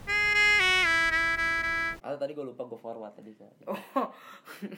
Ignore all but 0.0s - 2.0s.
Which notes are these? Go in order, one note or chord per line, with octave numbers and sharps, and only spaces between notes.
G#4
G#4
F#4
E4
E4
E4
E4